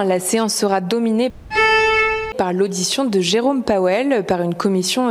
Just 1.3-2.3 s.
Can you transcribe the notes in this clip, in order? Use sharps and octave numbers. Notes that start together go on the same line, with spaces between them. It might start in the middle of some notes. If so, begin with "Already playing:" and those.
A4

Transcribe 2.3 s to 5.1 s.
par l'audition de Jérôme Powell par une commission